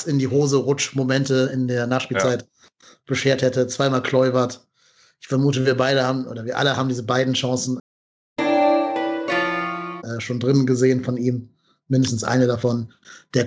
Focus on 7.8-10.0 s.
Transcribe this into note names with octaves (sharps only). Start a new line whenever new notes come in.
D4 E4 A#4 C#5 G5
B4
F3 F4 C#5 C#6 B6 C7